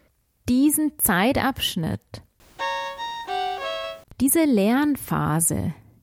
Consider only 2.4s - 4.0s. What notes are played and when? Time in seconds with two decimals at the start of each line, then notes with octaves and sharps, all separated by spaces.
2.59 C#5 A#5
2.98 A#5
3.27 G4 F#5
3.59 C#5 E5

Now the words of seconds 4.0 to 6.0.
diese Lernphase,